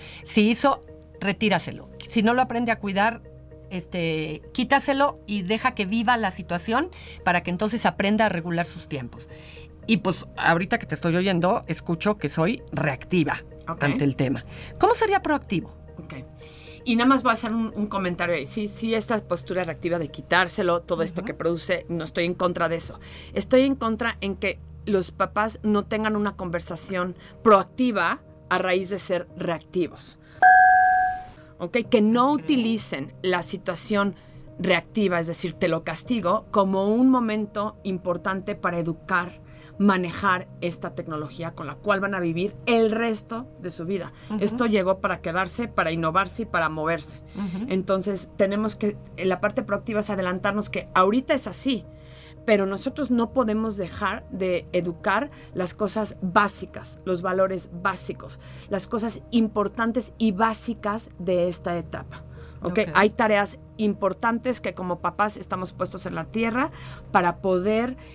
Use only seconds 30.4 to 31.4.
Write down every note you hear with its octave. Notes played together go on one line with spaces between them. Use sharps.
F#5 G6 G#6